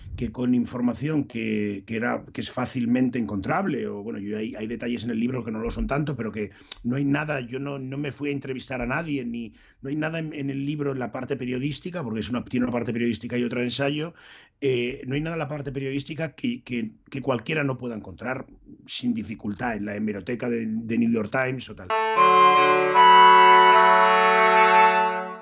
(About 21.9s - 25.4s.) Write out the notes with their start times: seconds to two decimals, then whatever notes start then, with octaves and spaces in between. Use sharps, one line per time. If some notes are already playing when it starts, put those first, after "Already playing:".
Already playing: A3
22.16 D3 F#3 C6
22.55 D3 F#3
22.94 F#3 A3 B5
23.72 F#3 A3
24.51 A5